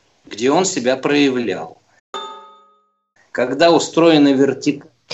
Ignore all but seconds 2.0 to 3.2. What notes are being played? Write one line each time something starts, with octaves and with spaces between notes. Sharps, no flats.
G#4 C#5 A5 D#6